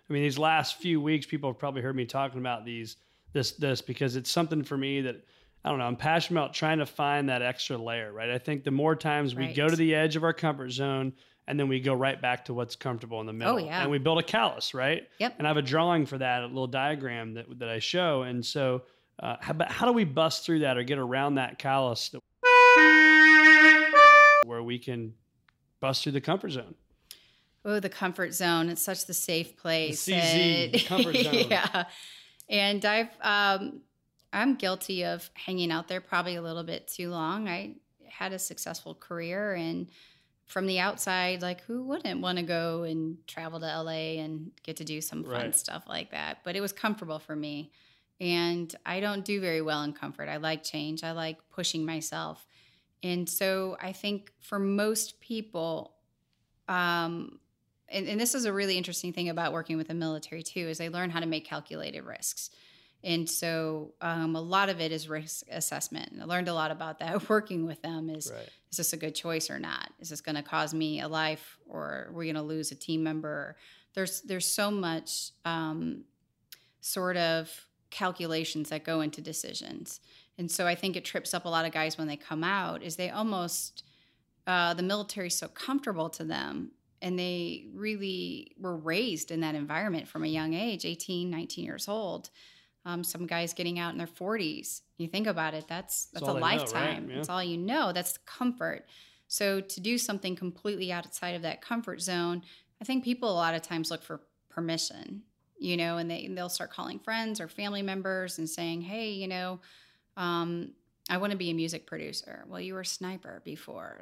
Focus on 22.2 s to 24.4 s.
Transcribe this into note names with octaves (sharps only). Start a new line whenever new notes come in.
B4
D#4
D5